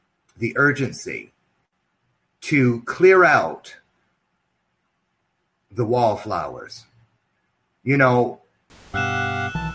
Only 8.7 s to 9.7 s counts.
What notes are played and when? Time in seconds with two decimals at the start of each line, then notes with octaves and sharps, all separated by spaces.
8.94 G2 B2 G4 F5 F#5 E6 F#6 E7
9.55 B1 D#3 E3 A5